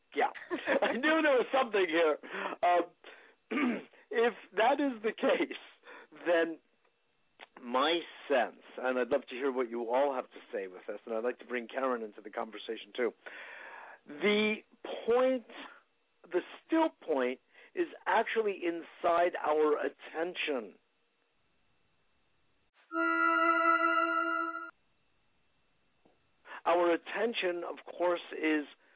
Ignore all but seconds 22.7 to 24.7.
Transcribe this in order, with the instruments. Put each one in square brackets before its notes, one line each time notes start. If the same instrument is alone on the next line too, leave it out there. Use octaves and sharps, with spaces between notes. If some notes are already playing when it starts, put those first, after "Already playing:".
[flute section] E4 E6 F6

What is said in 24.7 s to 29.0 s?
Our attention, of course, is